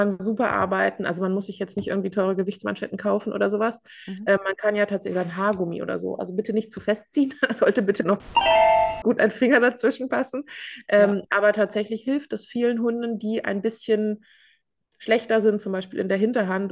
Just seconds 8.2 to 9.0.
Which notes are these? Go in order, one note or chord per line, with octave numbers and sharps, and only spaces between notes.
E5 F5 G5 A5 A#5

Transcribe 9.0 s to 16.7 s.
gut ein Finger dazwischen passen. Ähm, Aber tatsächlich hilft es vielen Hunden, die ein bisschen schlechter sind, zum Beispiel in der Hinterhand